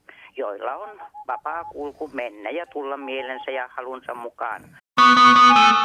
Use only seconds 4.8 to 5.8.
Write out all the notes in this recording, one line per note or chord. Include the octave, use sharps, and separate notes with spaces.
B3 C#6
B3
C#6
B3
G#5
A3